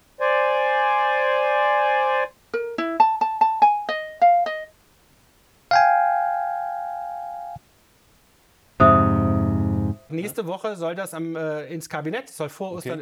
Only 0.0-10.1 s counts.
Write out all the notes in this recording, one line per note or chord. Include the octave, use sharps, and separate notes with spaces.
C5 D5 G#5
A#4
E4
A5
A5
A5
G#5
D#5
F5
D#5
F5 G5 G#5
F2 G#2 C3 C5 E5 D#6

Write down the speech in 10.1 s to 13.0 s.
Nächste Woche soll das am, äh, ins Kabinett, soll vor Ostern okay.